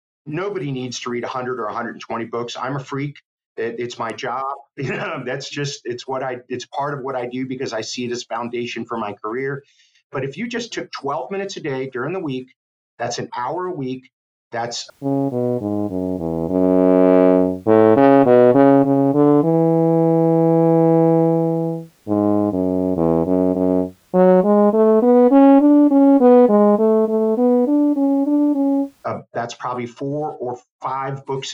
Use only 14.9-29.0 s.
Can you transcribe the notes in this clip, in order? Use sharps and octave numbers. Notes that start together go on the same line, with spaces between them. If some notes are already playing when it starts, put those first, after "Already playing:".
C#3
B2
G#2
F#2
E2
F#2
A2
C#3
B2
C#3
C#3
D3
E3
G#2
F#2
E2
F#2
F#2
F#3
G#3
A3
B3
C#4
D4
C#4
B3
G#3
A3
A3
B3
D4
C#4
D4
C#4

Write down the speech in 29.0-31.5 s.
a, that's probably four or five books